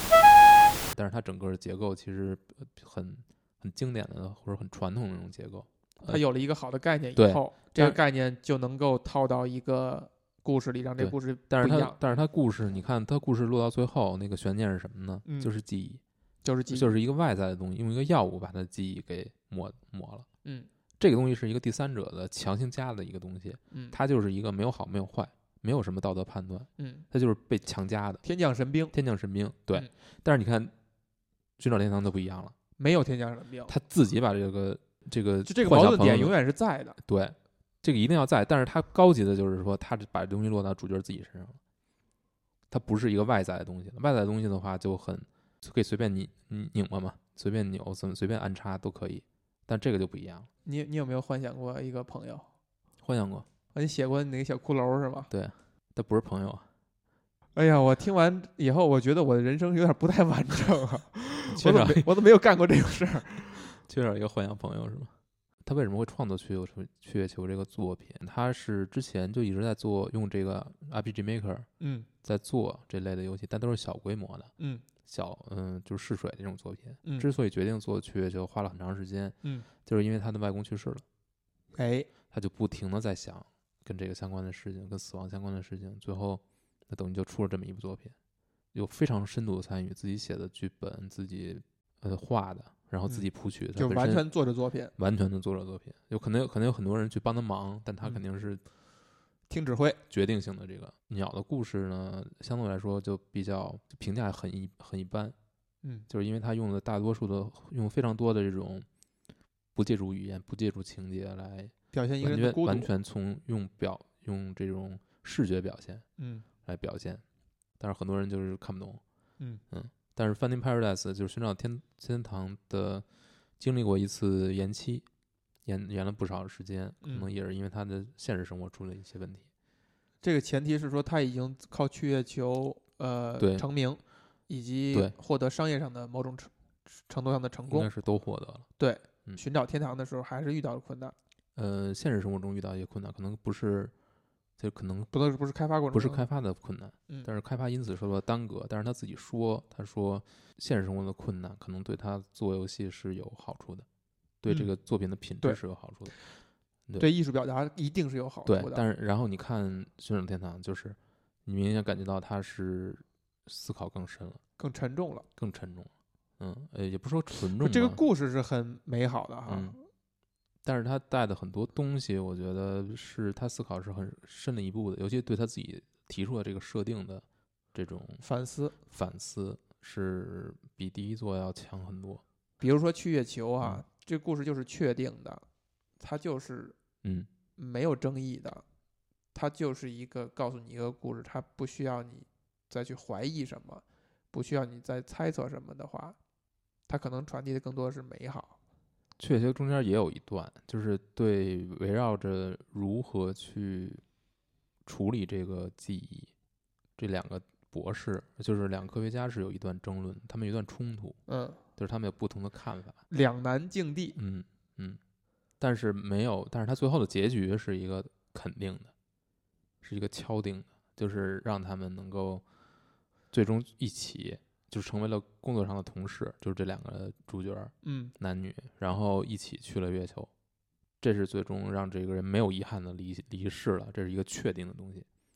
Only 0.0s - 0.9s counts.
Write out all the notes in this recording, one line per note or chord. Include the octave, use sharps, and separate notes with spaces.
E5
G#5
G#5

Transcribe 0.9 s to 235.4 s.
但是它整个的结构其实呃很很经典的或者很传统的那种结构。它有了一个好的概念以后，这个概念就能够套到一个故事里，让这故事但是它但是它故事，你看它故事落到最后，那个悬念是什么呢？嗯就是记忆，就是记忆就是一个外在的东西，用一个药物把它的记忆给抹抹了。嗯这个东西是一个第三者的强行加的一个东西，嗯它就是一个没有好没有坏，没有什么道德判断，嗯，他就是被强加的天降神兵天降神兵。对，嗯但是你看寻找天堂就不一样了，没有天降神兵，他自己把这个这个就这个幻矛盾点永远是在的。对这个一定要在，但是他高级的就是说，他把这东西落到主角自己身上了，它不是一个外在的东西了。外在的东西的话就很就可以随便拧拧拧巴嘛，随便扭，怎么随便安插都可以，但这个就不一样了。你你有没有幻想过一个朋友？幻想过，啊你写过那个小骷髅是吧？对？他不是朋友啊，哎呀，我听完以后，我觉得我的人生有点不太完整啊，我都没有干过这种事儿。缺少一个幻想朋友是吗？他为什么会创作去月球去月球这个作品？他是之前就一直在做用这个 RPG Maker 嗯在做这类的游戏，但都是小规模的，嗯小嗯就是试水的这种作品。嗯之所以决定做去月球，花了很长时间，嗯，就是因为他的外公去世了，哎，他就不停的在想跟这个相关的事情，跟死亡相关的事情，最后那等于就出了这么一部作品，有非常深度的参与，自己写的剧本，自己呃画的，然后自己谱曲，他就完全作者作品，完全的作者作品，有可能有可能有很多人去帮他忙，但他嗯肯定是听指挥。决定性的。这个鸟的故事呢，相对来说就比较就评价很一很一般，嗯就是因为他用的大多数的用非常多的这种不借助语言、不借助情节来表现一个完人的孤独。全完全从用表用这种视觉表现嗯来表现，但是很多人就是看不懂。嗯 但是《Finding Paradise》就是寻找天天堂的，经历过一次延期，延延了不少时间，可嗯能也是因为他的现实生活出了一些问题。这个前提是说他已经靠去月球呃对成名，以及获得商业上的某种程程度上的成功。应该是都获得了。嗯寻找天堂的时候还是遇到了困难，呃，现实生活中遇到一些困难，可能不是，就可能不都不是开发过程，不是开发的困难，嗯但是开发因此受到耽搁。但是他自己说，他说现实生活的困难可能对他做游戏是有好处的，对这嗯个作品的品质是有好处的。对对艺术表达一定是有好处对，的。但是然后你看《寻找天堂》，就是你明显感觉到他是思考更深了，更沉重了。更沉重了。嗯，呃，也不是说纯重，这个故事是很美好的哈，嗯但是他带的很多东西，我觉得是他思考是很深了一步的，尤其对他自己提出的这个设定的这种反思。反思，是比第一座要强很多。比如说去月球啊，嗯这故事就是确定的，它就是嗯，没有争议的，它就是一个告诉你一个故事，它不需要你再去怀疑什么，不需要你再猜测什么的话，它可能传递的更多的是美好。确切中间也有一段，就是对围绕着如何去处理这个记忆，这两个博士，就是两个科学家是有一段争论，他们有一段冲突，嗯，就是他们有不同的看法。两难境地。嗯嗯，但是没有，但是他最后的结局是一个肯定的，是一个敲定的，就是让他们能够最终一起，就成为了工作上的同事，就是这两个主角儿嗯男女，然后一起去了月球，这是最终让这个人没有遗憾的离离世了，这是一个确定的东西。